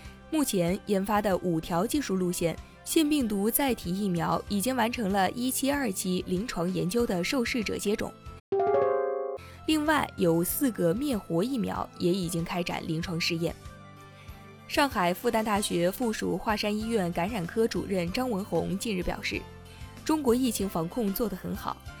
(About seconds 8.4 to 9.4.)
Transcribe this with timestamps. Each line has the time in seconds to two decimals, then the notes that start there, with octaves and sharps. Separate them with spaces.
8.52 G4
8.60 F5
8.67 G#4
8.74 C#5
8.82 C5